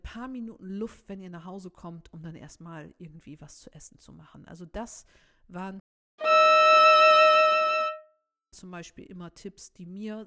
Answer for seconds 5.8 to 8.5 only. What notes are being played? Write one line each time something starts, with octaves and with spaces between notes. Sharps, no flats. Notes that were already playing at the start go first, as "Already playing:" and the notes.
D#5 E6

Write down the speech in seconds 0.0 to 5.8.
paar Minuten Luft, wenn ihr nach Hause kommt, um dann erstmal irgendwie was zu essen zu machen. Also das waren